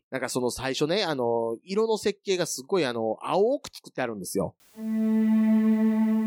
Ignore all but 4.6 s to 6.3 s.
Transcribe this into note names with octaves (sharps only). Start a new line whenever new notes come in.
A3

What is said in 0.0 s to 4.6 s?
なんかその最初ね、あの、色の設計がすっごいあの、青く作ってあるんですよ。